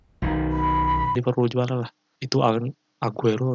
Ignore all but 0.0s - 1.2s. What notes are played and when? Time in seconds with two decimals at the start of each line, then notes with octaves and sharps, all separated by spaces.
0.22 B1 D#3
0.52 B5